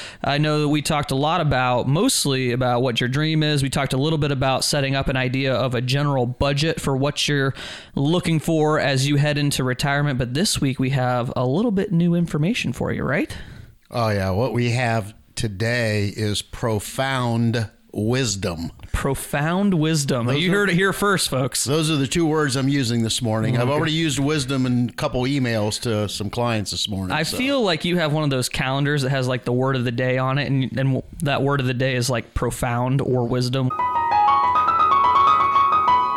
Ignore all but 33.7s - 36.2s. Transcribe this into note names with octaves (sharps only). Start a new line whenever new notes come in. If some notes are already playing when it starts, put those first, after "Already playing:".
Already playing: D#6
B5
A#5
G#5
C#6
B5
D#6
E6
D#6
C#6
B5
C#6
D#6
C#6
C#6
D#6
B5